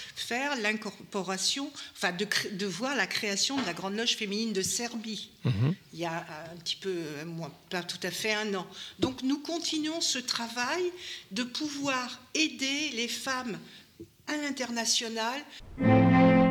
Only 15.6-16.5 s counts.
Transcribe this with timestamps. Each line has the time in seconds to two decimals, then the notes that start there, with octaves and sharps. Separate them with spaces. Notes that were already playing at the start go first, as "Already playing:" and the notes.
15.81 A2 F3 C4
16.10 C4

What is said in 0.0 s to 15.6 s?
faire l'incorporation, enfin de, voir la création de la Grande Loge féminine de Serbie. Mhm. Il y a un petit peu, moins, pas tout à fait un an. Donc nous continuons ce travail de pouvoir aider les femmes à l'international,